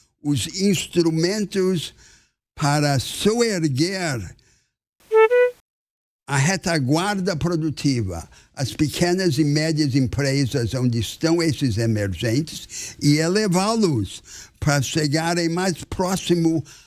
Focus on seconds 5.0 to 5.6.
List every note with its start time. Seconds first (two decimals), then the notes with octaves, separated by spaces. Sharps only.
5.12 A4
5.30 B4